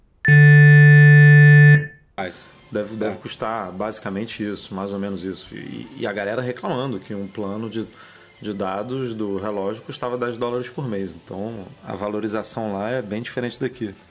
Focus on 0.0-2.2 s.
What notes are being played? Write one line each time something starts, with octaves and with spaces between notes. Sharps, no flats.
D3 A6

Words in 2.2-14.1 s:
mais. Deve, deve É. custar basicamente isso, mais ou menos isso. E, e a galera reclamando que um plano de, de dados do relógio custava 10 dólares por mês. Então a valorização lá é bem diferente daqui.